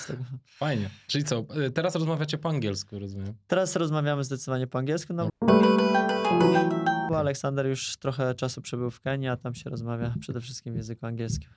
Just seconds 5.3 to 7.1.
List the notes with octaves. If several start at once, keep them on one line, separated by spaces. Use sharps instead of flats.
A#3
G3 A3 B4
B4
B4
G5
B4
G#4
F3
E3 F#3 B4
G5
E5
G5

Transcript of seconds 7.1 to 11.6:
bo Aleksander już trochę czasu przebył w Kenii, a tam się rozmawia przede wszystkim w języku angielskim.